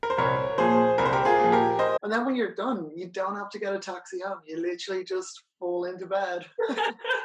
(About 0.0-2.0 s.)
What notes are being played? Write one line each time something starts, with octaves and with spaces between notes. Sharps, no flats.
A#4
C5
C2 A#4 C#5
A#2 F3 G#4 C5
C2 A#4
C5
G4 A#4
F4 G#4
A#2 F3
G4 A#4
C5 D#5